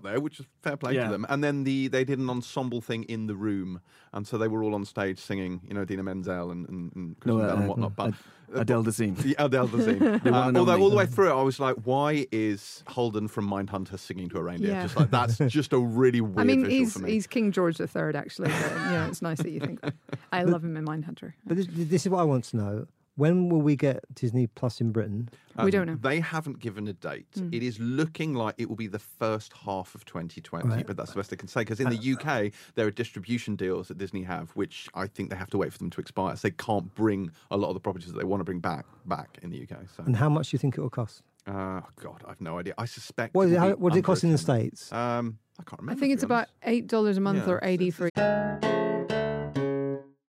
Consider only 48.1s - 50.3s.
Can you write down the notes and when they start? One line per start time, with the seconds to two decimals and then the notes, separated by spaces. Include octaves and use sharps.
48.17 D2 G#3
48.63 C#3 F3 A3
49.10 D2 A3
49.56 C#3